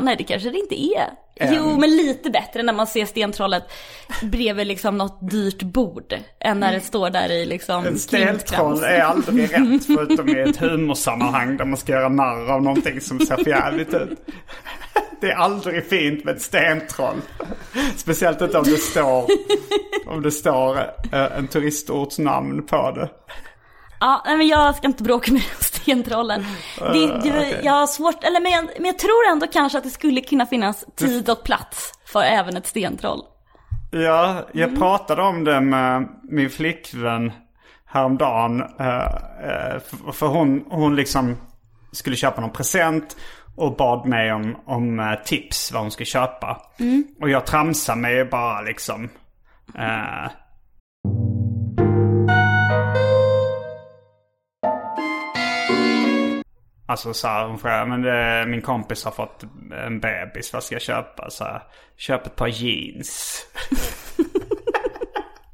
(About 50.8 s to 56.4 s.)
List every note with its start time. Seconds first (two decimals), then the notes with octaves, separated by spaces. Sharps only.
51.05 G2 A#2
51.78 G#2 D#3 A3 F4 G4 A#4
52.28 F#5 A#5 F#6
52.69 B4 D#5 A#5
52.95 C5
54.63 D#5 F5 A5
54.98 D#4 C6
55.36 B3 F5
55.69 A#3 D4 F#4 G4
56.04 C#5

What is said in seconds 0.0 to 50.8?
Nej det kanske det inte är. Än. Jo men lite bättre när man ser stentrollet bredvid liksom något dyrt bord. Än när det står där i liksom En stentroll är aldrig rätt förutom i ett humorsammanhang där man ska göra narr av någonting som ser för jävligt ut. Det är aldrig fint med ett stentroll. Speciellt inte om det står, om det står eh, en turistorts namn på det. Ja, men jag ska inte bråka med stentrollen. Det, det, okej. Jag har svårt, eller men jag, men jag tror ändå kanske att det skulle kunna finnas tid och plats för även ett stentroll. Ja, jag pratade om det med min flickvän häromdagen. eh, eh, för- hon, hon liksom skulle köpa någon present och bad mig om, om eh, tips vad hon skulle köpa. Och jag tramsade mig bara liksom. Eh,